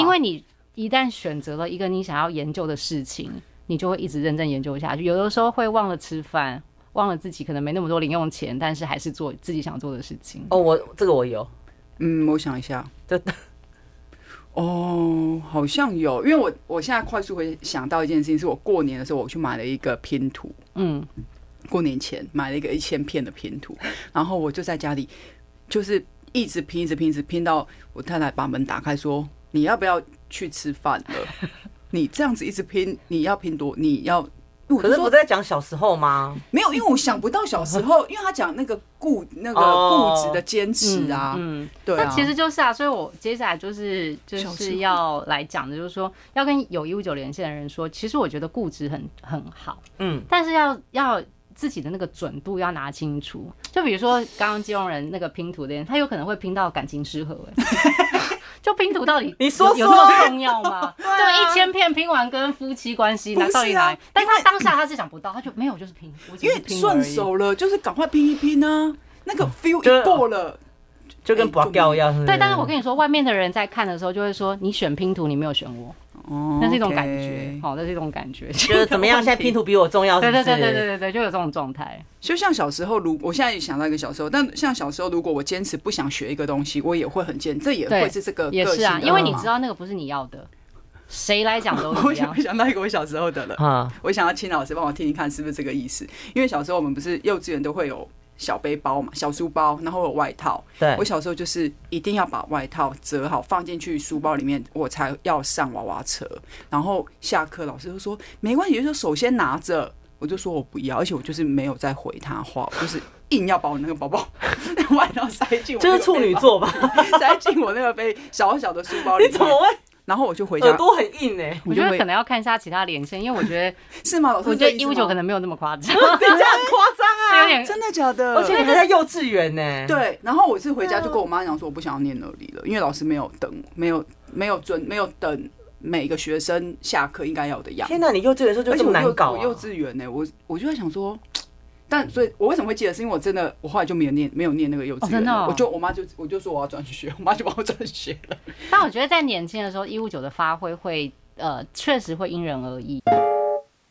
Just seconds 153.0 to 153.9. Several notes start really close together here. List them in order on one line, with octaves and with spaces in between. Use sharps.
F5 G#4 D5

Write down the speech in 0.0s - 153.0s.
因为你一旦选择了一个你想要研究的事情，你就会一直认真研究下去。有的时候会忘了吃饭，忘了自己可能没那么多零用钱，但是还是做自己想做的事情。哦，我这个我有。嗯，我想一下，真的。哦，好像有，因为我我现在快速会想到一件事情，是我过年的时候我去买了一个拼图，嗯，过年前买了一个一千片的拼图，然后我就在家里就是一直拼，一直拼，一直拼到我太太把门打开说：“你要不要去吃饭了？你这样子一直拼，你要拼多，你要。”可是不在讲小时候吗？没有，因为我想不到小时候， 因为他讲那个固那个固执的坚持啊，嗯，对啊，那其实就是啊，所以我接下来就是就是要来讲的，就是说要跟有一五九连线的人说，其实我觉得固执很很好，嗯，但是要要自己的那个准度要拿清楚。就比如说刚刚金融人那个拼图的人，他有可能会拼到感情失和，哎。就拼图到底你说有那么重要吗？就一千片拼完跟夫妻关系那到底来？但他当下他是想不到，他就没有就是拼，因为顺手了，就是赶快拼一拼啊，那个 feel 一过了。就跟拔掉一样，对。但是我跟你说，外面的人在看的时候，就会说你选拼图，你没有选我，哦，那是一种感觉，好，那是一种感觉，觉得怎么样？现在拼图比我重要，对对对对对对对，就有这种状态。就像小时候，如我现在也想到一个小时候，但像小时候，如果我坚持不想学一个东西，我也会很坚，这也会是这个也是啊，因为你知道那个不是你要的，谁来讲都一样。我想到一个我小时候的了，啊，我想要请老师帮我听听看，是不是这个意思？因为小时候我们不是幼稚园都会有。小背包嘛，小书包，然后有外套。对，我小时候就是一定要把外套折好放进去书包里面，我才要上娃娃车。然后下课老师就说没关系，就说首先拿着。我就说我不要，而且我就是没有再回他话，我就是硬要把我那个包包外套塞进。这是处女座吧？塞进我那个背小小的书包里。你怎么会？然后我就回家，耳朵很硬哎、欸，我觉得可能要看一下其他连线，因为我觉得 是吗？老师，我觉得一五九可能没有那么夸张，这样很夸张啊，有点真的假的？而且还在幼稚园呢。对，然后我是回家就跟我妈讲说，我不想要念那里了，因为老师没有等，没有没有准，没有等每个学生下课应该要的样。天哪，你幼稚园的时候就这么难搞、啊？我幼稚园呢，我我就在想说。但所以，我为什么会记得？是因为我真的，我后来就没有念，没有念那个幼稚园、哦哦。我就我妈就我就说我要转学，我妈就帮我转学了。但我觉得在年轻的时候，一五九的发挥会呃，确实会因人而异。